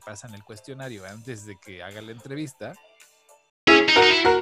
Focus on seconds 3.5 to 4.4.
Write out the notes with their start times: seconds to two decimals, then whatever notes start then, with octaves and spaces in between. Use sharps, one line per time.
3.67 C#4 E4 G#4
3.89 D#4
3.96 F#4 A#4
4.03 D#4
4.10 E4
4.25 F#4 A#4